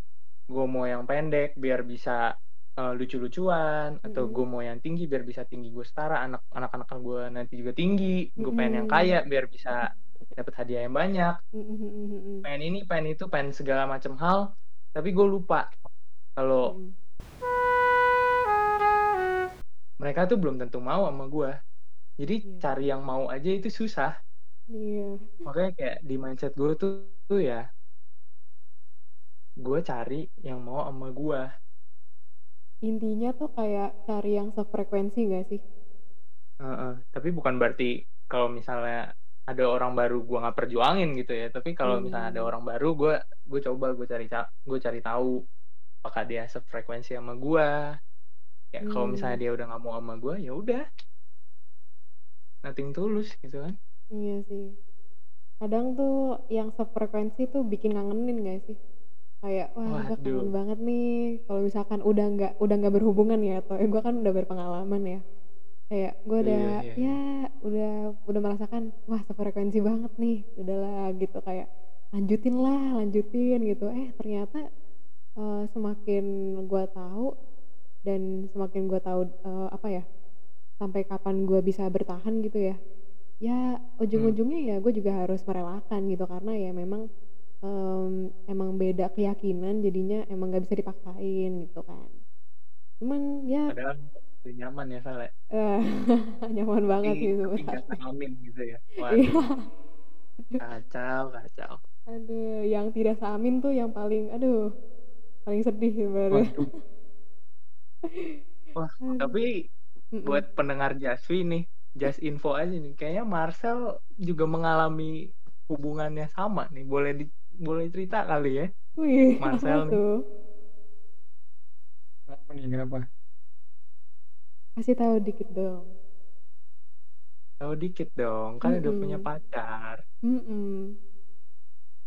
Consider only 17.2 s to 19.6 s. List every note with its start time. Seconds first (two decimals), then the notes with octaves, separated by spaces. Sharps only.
17.43 B4
18.46 G#4
18.79 G#4
19.15 F#4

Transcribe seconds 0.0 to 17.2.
gue mau yang pendek biar bisa, eee, lucu-lucuan, atau gue mau yang tinggi biar bisa tinggi gue setara, anak anak-anak gue nanti juga tinggi, gue pengen yang kaya biar bisa dapet hadiah yang banyak. Pengen ini, pengen itu, pengen segala macem hal, tapi gue lupa kalau.